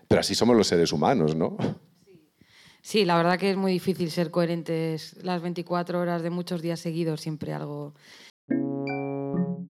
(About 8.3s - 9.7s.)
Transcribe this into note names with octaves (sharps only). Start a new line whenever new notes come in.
C#3 B3 C#4 E4
F#5 D7
F3 F#3 C#4